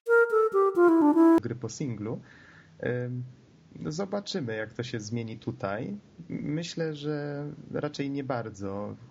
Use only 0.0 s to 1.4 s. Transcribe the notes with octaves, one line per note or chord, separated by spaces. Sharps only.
A#4
A4
G4
F4
E4
D4
E4